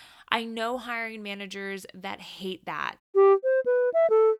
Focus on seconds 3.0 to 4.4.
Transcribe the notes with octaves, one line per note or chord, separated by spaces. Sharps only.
G4
C5
B4
E5
A4